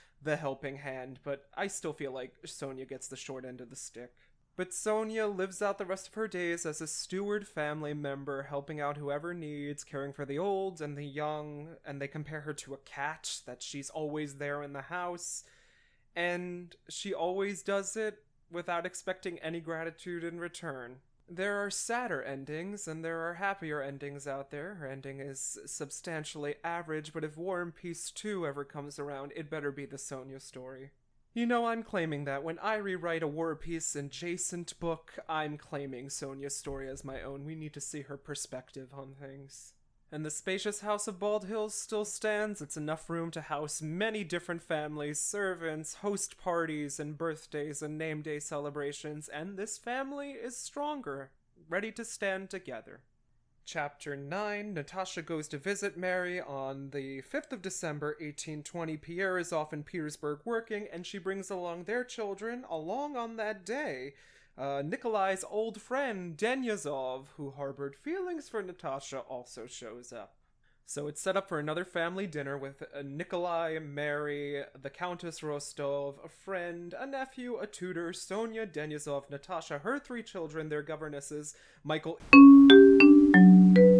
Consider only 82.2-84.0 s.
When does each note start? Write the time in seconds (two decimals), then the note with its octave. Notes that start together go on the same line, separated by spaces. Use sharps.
82.33 C#4
82.70 G4
83.00 D4
83.34 F#3
83.76 B4